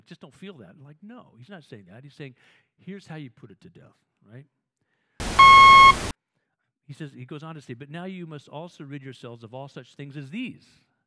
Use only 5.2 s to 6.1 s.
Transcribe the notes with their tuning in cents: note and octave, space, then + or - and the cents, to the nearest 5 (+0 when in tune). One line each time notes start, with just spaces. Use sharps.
C#6 -35